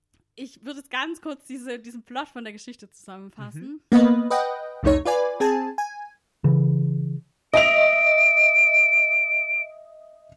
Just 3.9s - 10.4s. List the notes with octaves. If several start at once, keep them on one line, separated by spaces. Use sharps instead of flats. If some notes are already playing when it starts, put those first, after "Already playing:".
A#3 B3 B4 D#5
B4 D#5 F#5 G5
C2 F2 C3 A3 D#4 C#5
F4 B4 D5 G#5
C4 G#4 G#5 A5
G#5
C#3 E3
D#5 E5 D7 F7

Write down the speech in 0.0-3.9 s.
ich würde jetzt ganz kurz diese, diesen Plot von der Geschichte zusammenfassen.